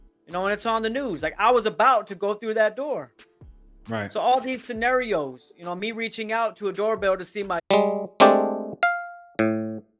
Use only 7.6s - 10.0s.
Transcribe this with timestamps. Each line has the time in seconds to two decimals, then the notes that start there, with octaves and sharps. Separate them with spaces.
7.71 G3 G#3
8.20 G#3 A3 C4 D4 G4 D5
8.83 F5
9.39 A2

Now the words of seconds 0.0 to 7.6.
You know, and it's on the news. Like I was about to go through that door. Right. So all these scenarios, you know, me reaching out to a doorbell to see my